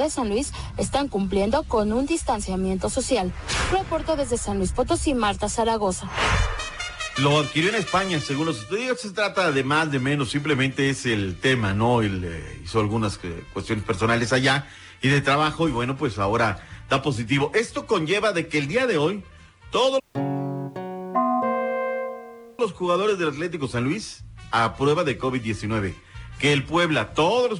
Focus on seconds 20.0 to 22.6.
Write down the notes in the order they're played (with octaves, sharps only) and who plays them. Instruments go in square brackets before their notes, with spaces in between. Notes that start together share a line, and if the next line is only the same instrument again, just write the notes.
[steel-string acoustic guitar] C#3 F#3
F#3
[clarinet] B3 [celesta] E5 F#5 C6
[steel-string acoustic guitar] A#3 [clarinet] C5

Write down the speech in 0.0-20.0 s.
de San Luis están cumpliendo con un distanciamiento social. Reportó desde San Luis Potosí Marta Zaragoza. Lo adquirió en España, según los estudios. Se trata de más, de menos, simplemente es el tema, ¿no? Eh, hizo algunas eh, cuestiones personales allá y de trabajo y bueno, pues ahora da positivo. Esto conlleva de que el día de hoy todos